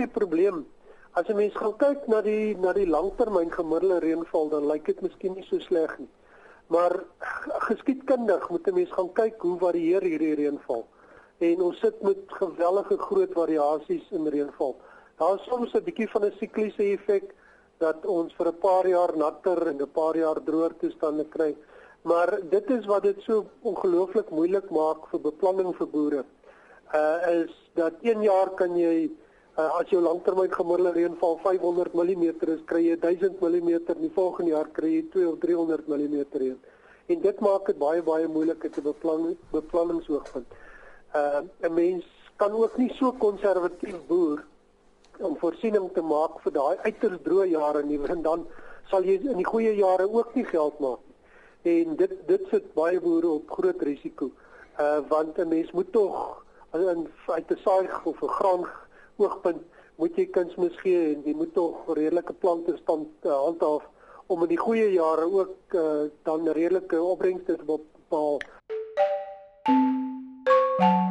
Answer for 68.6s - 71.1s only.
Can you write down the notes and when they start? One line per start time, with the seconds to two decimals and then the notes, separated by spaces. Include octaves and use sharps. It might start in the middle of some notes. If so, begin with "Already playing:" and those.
68.70 A4
68.97 D5 G5
69.66 C4 A5
70.47 C5 C#6
70.79 F#3 F#5 A5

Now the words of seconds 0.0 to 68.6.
'n probleem. As 'n mens gaan kyk na die na die langtermyn gemiddelde reënval, dan lyk dit miskien nie so sleg nie. Maar geskiedkundig moet 'n mens gaan kyk hoe varieer hierdie reënval. En ons sit met gewellige groot variasies in reënval. Daar is soms 'n bietjie van 'n sikliese effek dat ons vir 'n paar jaar natter en 'n paar jaar droër toestande kry. Maar dit is wat dit so ongelooflik moeilik maak vir beplanning vir boere. Uh is dat een jaar kan jy uh, as jou langtermyn gemiddelde reënval 500 mm is, kry jy 1000 mm die volgende jaar kry jy 2 of 300 mm reën. En dit maak dit baie baie moeilik te beplan beplanningsoogpunt. Uh 'n mens kan ook nie so konservatief boer om voorsiening te maak vir daai uiters droë jare nie want dan sal jy in die goeie jare ook nie geld maak nie. En dit dit sit baie boere op groot risiko. Uh want 'n mens moet tog in uit 'n saai of 'n graan oogpunt moet jy kunsmis gee en jy moet tog redelike plante stand uh, handhaaf om in die goeie jare ook uh, dan redelike opbrengste te bepaal